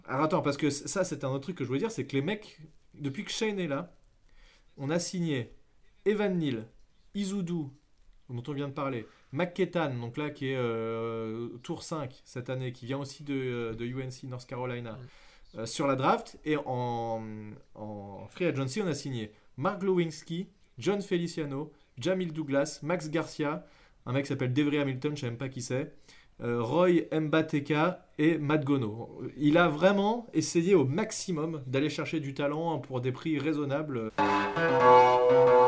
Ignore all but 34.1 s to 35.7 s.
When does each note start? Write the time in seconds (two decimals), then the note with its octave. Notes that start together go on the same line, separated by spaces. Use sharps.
34.18 G2
34.56 E3
34.68 C3
34.80 B2
35.29 C3
35.47 B2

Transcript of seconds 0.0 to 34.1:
Alors attends, parce que ça, c'est un autre truc que je voulais dire, c'est que les mecs, depuis que Shane est là, on a signé Evan Neal, Izudu, dont on vient de parler, McKetan, donc là qui est euh, tour 5 cette année, qui vient aussi de, euh, de UNC North Carolina, euh, sur la draft, et en, free agency, on a signé Mark Glowinski, John Feliciano, Jamil Douglas, Max Garcia, un mec qui s'appelle Devry Hamilton, je sais même pas qui c'est, euh, Roy Mbateka et Matt Gono. Il a vraiment essayé au maximum d'aller chercher du talent pour des prix raisonnables.